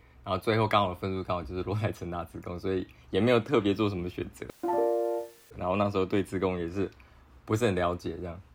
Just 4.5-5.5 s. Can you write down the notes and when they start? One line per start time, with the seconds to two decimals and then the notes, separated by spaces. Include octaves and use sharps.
4.63 F4
4.68 A5
4.73 D5
4.78 A#4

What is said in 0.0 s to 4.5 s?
然后最后刚好分数刚好就是落在成大资工，所以也没有特别做什么选择。